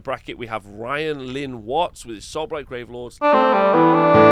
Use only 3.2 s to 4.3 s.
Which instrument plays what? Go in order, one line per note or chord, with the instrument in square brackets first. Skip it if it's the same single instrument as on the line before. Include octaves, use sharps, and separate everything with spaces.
[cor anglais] D4
[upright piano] A3 [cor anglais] C4
[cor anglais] G3
[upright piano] E3 [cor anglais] B3
[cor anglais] D4
[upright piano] A2